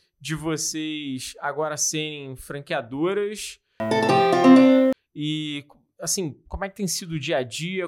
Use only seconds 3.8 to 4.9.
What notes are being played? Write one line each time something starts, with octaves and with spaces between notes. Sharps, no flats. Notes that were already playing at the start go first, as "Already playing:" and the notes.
Already playing: A2
A4
A4
F3 G4
F4
C4
D4